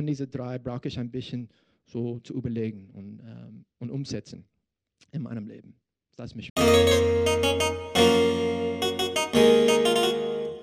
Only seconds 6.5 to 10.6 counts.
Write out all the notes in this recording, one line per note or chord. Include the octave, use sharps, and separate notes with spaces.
F2 D#3 A#3 D#5
D#5
C#5
C#5
C5
D#4
C#4
D#4
F#2 F3 A#3 F#4
F#4
F#4
D#4
D#2 D#3 G#3
D#4
F4
F4
F#4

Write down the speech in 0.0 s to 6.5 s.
diesen drei brauche ich ein bisschen so zu überlegen und, ähm, und umsetzen in meinem Leben. Lass mich